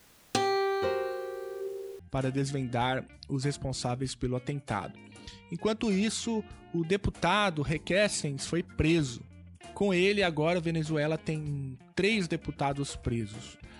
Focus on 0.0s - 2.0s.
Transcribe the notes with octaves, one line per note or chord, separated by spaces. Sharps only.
G4
F#4 A#4 C5